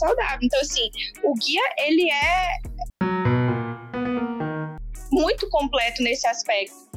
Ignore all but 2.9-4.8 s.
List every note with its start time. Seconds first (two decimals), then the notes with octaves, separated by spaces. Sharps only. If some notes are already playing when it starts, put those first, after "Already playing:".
3.01 F#3
3.25 B2
3.48 A#2
3.94 B3
4.05 B3
4.17 A#3
4.40 D#3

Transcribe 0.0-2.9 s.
saudável. Então, assim, o guia, ele é